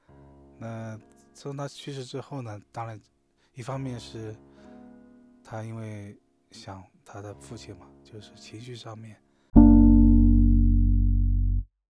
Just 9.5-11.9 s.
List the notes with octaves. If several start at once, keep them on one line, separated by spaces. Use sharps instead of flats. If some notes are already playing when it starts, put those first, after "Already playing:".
F#1 A#3 D4